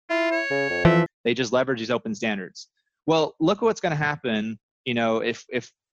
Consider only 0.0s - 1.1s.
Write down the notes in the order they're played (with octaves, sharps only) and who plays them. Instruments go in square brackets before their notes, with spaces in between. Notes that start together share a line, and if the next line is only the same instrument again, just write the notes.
[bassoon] E4 [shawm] F4
[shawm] C#5
[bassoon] C#3
F2
[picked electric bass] E3 F3 [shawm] E5